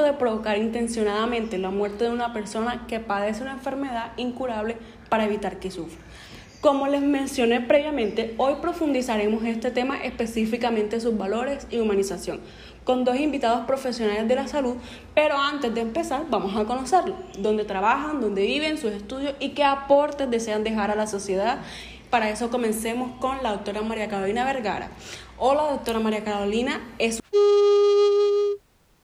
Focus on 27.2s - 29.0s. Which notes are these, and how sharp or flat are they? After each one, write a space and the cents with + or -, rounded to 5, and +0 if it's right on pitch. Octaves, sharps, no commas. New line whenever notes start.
G#4 -30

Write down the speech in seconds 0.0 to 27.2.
de provocar intencionadamente la muerte de una persona que padece una enfermedad incurable para evitar que sufra. Como les mencioné previamente, hoy profundizaremos este tema específicamente sus valores y humanización, con dos invitados profesionales de la salud, pero antes de empezar vamos a conocerlos, dónde trabajan, dónde viven, sus estudios y qué aportes desean dejar a la sociedad. Para eso comencemos con la doctora María Carolina Vergara. Hola, doctora María Carolina, es